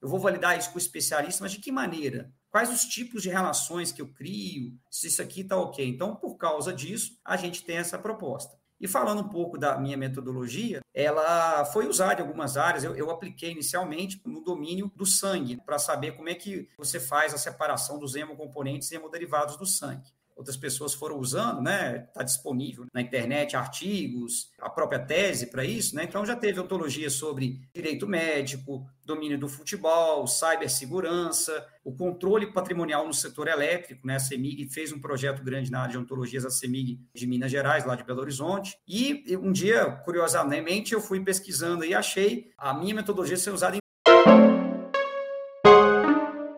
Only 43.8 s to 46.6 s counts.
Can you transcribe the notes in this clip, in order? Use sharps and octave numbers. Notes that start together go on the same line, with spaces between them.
F4 A#4 C5 E5 C6
F#3 A3 C4 D4 C#5
C#5
G1 G#3 G#4 C5 C#5 F#5
D4 D#4